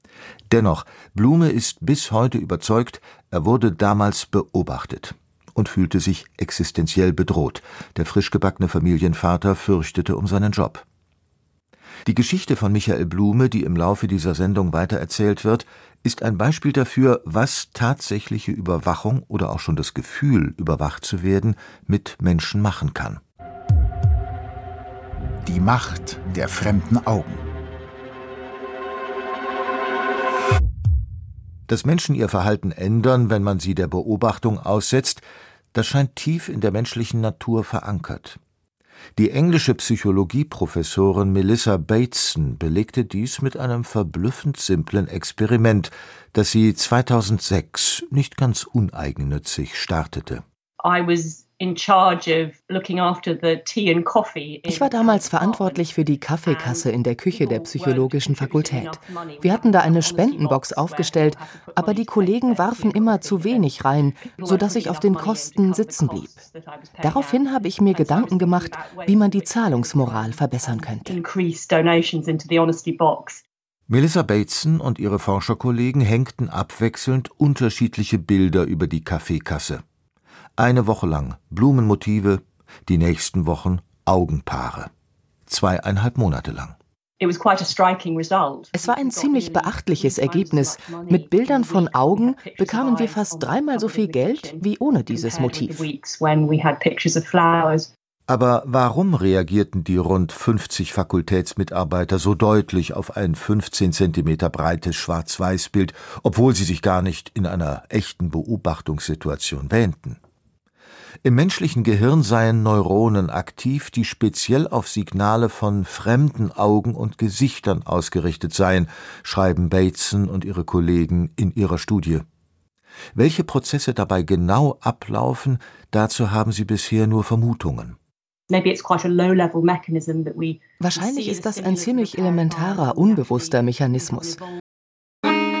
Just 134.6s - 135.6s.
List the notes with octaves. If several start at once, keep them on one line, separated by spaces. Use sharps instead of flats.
G#3 D4 D#4 G#4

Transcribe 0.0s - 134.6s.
Dennoch, Blume ist bis heute überzeugt, er wurde damals beobachtet und fühlte sich existenziell bedroht. Der frischgebackene Familienvater fürchtete um seinen Job. Die Geschichte von Michael Blume, die im Laufe dieser Sendung weitererzählt wird, ist ein Beispiel dafür, was tatsächliche Überwachung oder auch schon das Gefühl, überwacht zu werden, mit Menschen machen kann. Die Macht der fremden Augen. Dass Menschen ihr Verhalten ändern, wenn man sie der Beobachtung aussetzt, das scheint tief in der menschlichen Natur verankert. Die englische Psychologieprofessorin Melissa Bateson belegte dies mit einem verblüffend simplen Experiment, das sie 2006 nicht ganz uneigennützig startete. I was ich war damals verantwortlich für die Kaffeekasse in der Küche der psychologischen Fakultät. Wir hatten da eine Spendenbox aufgestellt, aber die Kollegen warfen immer zu wenig rein, sodass ich auf den Kosten sitzen blieb. Daraufhin habe ich mir Gedanken gemacht, wie man die Zahlungsmoral verbessern könnte. Melissa Bateson und ihre Forscherkollegen hängten abwechselnd unterschiedliche Bilder über die Kaffeekasse. Eine Woche lang Blumenmotive, die nächsten Wochen Augenpaare. Zweieinhalb Monate lang. Es war ein ziemlich beachtliches Ergebnis. Mit Bildern von Augen bekamen wir fast dreimal so viel Geld wie ohne dieses Motiv. Aber warum reagierten die rund 50 Fakultätsmitarbeiter so deutlich auf ein 15 cm breites Schwarz-Weiß-Bild, obwohl sie sich gar nicht in einer echten Beobachtungssituation wähnten? Im menschlichen Gehirn seien Neuronen aktiv, die speziell auf Signale von fremden Augen und Gesichtern ausgerichtet seien, schreiben Bateson und ihre Kollegen in ihrer Studie. Welche Prozesse dabei genau ablaufen, dazu haben sie bisher nur Vermutungen. Wahrscheinlich ist das ein ziemlich elementarer, unbewusster Mechanismus.